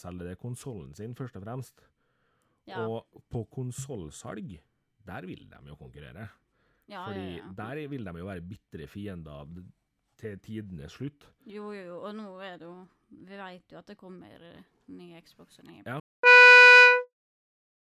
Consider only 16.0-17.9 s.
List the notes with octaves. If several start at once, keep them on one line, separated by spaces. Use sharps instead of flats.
B4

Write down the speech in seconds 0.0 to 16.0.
selge det konsollen sin, først og fremst. Ja. Og på konsollsalg, der vil de jo konkurrere. ja, Fordi ja, der vil de jo være bitre fiender til tidenes slutt. Jo, jo, jo. Og nå er det jo Vi vet jo at det kommer nye Xbox og nye Ja.